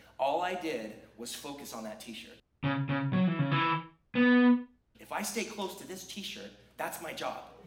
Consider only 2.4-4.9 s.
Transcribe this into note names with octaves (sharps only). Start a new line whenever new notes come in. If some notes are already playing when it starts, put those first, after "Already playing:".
C#3
C#3
F#3
E3
C#3
E3
B3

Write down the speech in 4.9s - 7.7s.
If I stay close to this T-shirt, that's my job.